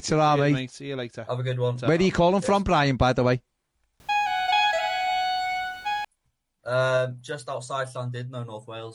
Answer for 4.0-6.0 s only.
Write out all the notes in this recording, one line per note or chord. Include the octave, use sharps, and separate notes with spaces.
G#5
F#5
F#5
G#5
E5
F#5
G#5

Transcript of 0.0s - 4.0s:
Ta-ra, mate. mate. See you later. have a good one. Where are you calling from, Brian? By the way.